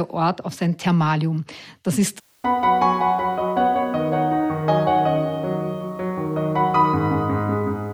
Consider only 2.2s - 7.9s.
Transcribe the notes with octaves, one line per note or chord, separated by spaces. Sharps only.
B3 F#5 B5
F#3 F#5 B5
F#3 G#5 C#6
F#3 F#5 B5
F#3 F#5 B5
F#3 D#5
B3 C#5 F#5
B3 C#5
D#3 D#5
D#4 C#5 F#5
D#4
D#3
F#3 D#5 G#5
D#3 C#5 F#5
C#4 D#5
D#3
F#3
F#3
F#3
F#3
D#3
F#3 D#5
F#3 F#5 B5
D#3 B5 D#6
G#2
G#2
G#2
G#3
G#2